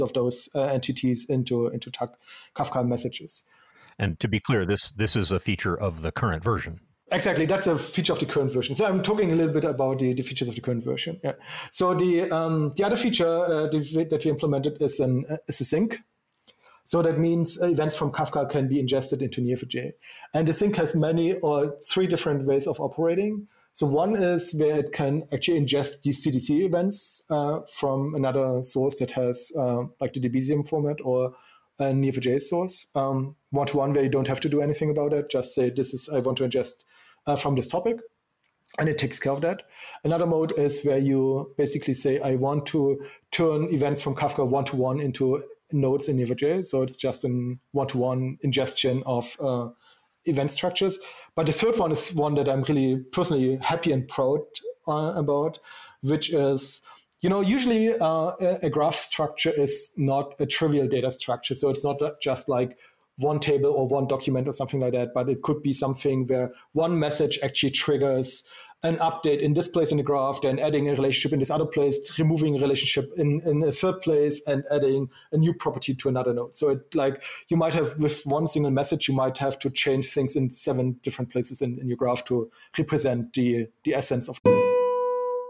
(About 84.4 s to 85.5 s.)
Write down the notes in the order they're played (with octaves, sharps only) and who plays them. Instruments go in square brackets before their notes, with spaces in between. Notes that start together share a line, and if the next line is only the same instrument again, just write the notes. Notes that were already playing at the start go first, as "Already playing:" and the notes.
[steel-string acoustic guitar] B4